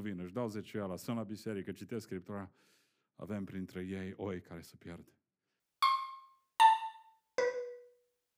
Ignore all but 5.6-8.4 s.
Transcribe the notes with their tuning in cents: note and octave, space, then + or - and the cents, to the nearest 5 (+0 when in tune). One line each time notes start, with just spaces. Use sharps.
C6 +35
A5 +15
B4 -20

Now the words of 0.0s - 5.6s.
vin, își dau zeciuiala, sunt la biserică, citesc Scriptura, avem printre ei oi care se pierd.